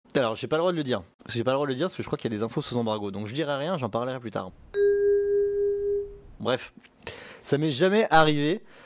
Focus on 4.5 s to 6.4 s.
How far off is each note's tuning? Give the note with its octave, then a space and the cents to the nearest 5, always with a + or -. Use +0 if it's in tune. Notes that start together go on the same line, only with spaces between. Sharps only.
G#4 -45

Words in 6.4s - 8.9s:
Bref, ça m'est jamais arrivé.